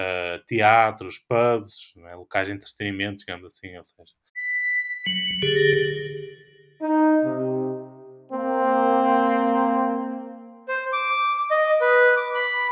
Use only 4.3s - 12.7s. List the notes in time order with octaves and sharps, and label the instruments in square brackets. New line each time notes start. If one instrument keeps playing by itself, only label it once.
[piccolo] B6
[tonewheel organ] F#3 [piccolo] F#7
[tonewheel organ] D3 G4 G#4
[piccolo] A#6
[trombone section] D#4
C3
A#3 C4
[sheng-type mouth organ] C5
D6
D#5
B4
D6
B5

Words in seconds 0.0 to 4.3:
teatros, pubs, é? locais de entretenimento, digamos assim, ou seja,